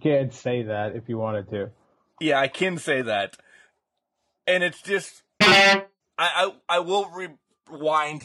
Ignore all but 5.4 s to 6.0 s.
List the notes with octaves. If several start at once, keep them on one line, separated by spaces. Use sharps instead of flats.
G#3
F#3
G3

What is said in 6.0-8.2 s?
I, I, I will rewind